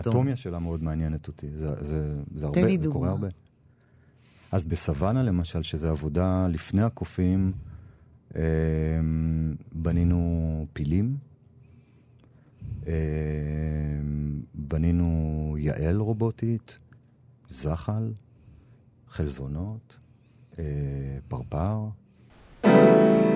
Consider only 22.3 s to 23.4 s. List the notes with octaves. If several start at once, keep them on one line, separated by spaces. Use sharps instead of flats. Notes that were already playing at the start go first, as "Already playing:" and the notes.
C#3 E3 F#3 G3 A3 B3